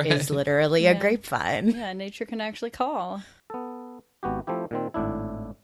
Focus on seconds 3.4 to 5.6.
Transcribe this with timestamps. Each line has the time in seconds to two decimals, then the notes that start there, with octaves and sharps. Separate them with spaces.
3.50 B3 A4
4.23 G#1 B3 F#4 G4
4.47 F3 A3 C4 E4 G4
4.71 A#2 D#3 C4
4.94 G#1 A2 D4 E4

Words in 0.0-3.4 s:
Right. is literally Yeah. a grapevine. Yeah, nature can actually call